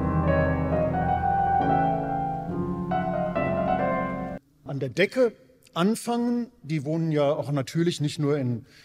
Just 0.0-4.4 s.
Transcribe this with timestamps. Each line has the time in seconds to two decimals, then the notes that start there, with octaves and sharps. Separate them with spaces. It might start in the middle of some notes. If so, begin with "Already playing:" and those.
Already playing: E2 C3 D#3 G3 C4
0.23 D5
0.28 C#5 D#5
0.72 E2 B2 F#3 D#5 F5
0.94 F#5
1.02 G5
1.08 F#5
1.16 G5
1.24 F#5
1.31 G5
1.39 F#5
1.47 G5
1.54 F#5
1.60 C#3 E3 A3 C#4 G5
1.69 E5 F#5
2.03 F5 G5
2.47 F#2 C#3 F3
2.91 E5 F#5
3.13 D#5 F5
3.35 F#2 C#3 F3 G#3 C4 D5 E5
3.57 D#5 F5
3.68 E5 F#5
3.79 C5 D5